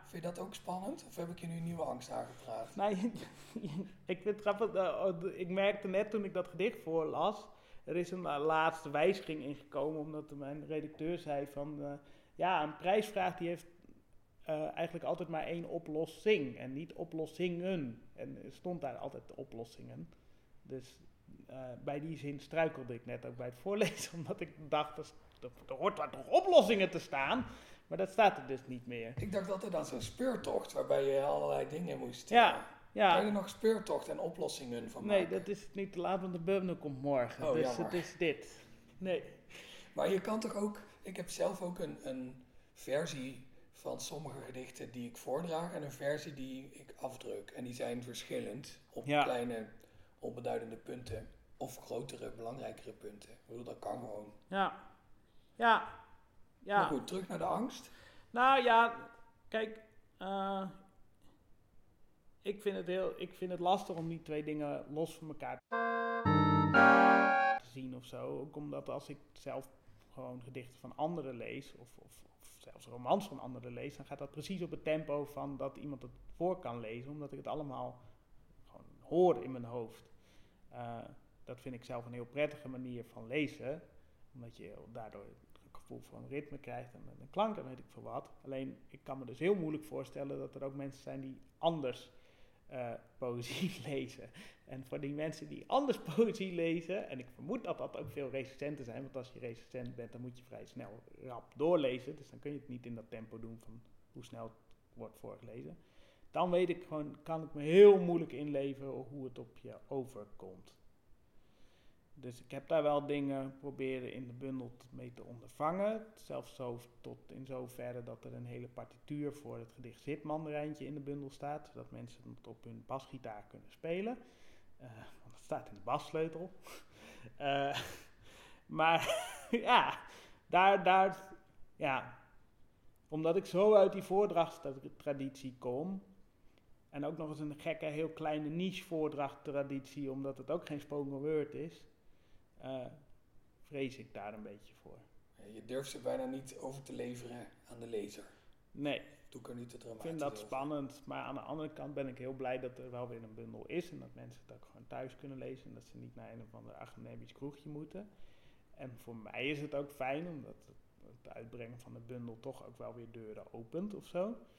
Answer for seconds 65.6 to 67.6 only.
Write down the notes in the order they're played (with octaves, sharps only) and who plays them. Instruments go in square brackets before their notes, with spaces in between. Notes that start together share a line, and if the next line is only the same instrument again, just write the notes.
[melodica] A#3 C5
[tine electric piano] G2 D#3 [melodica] A4 A#5
[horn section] G3 A#3 C#4 [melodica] C#5 G5 G#5 [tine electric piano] F6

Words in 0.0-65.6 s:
Vind je dat ook spannend? Of heb ik je nu nieuwe angst aangepraat? Nee, ik vind grappig. eh, oh, ik merkte net toen ik dat gedicht voorlas. Er is een eh, laatste wijziging ingekomen. Omdat mijn redacteur zei van. eh, ja, een prijsvraag die heeft eigenlijk altijd maar één oplossing. En niet oplossingen. En er stond daar altijd oplossingen. Dus eh, bij die zin struikelde ik net ook bij het voorlezen. Omdat ik dacht, er, er hoort daar toch oplossingen te staan. Maar dat staat er dus niet meer. Ik dacht dat er dan zo'n speurtocht waarbij je allerlei dingen moest. Ja, eh, Kan je ja. nog speurtocht en oplossingen van Nee, maken? dat is niet te laat, want de bundel komt morgen. Oh, dus jammer. het is dit. Nee. Maar je kan toch ook. Ik heb zelf ook een, een versie van sommige gedichten die ik voordraag en een versie die ik afdruk. En die zijn verschillend op Ja. kleine, onbeduidende punten. Of grotere, belangrijkere punten. Ik bedoel, dat kan gewoon. Ja. Ja. Ja. Maar goed, terug naar de angst. Nou ja, kijk. eh, ik, vind het heel, ik vind het lastig om die twee dingen los van elkaar